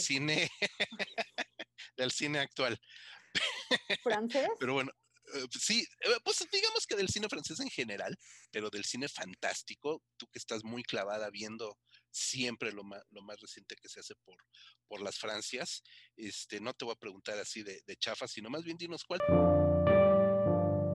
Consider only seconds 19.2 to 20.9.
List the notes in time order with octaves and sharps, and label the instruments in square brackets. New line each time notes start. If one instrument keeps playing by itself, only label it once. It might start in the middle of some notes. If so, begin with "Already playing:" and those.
Already playing: [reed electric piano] D5
F2 D3 F3
A2 G3 D5
G2 D3 F3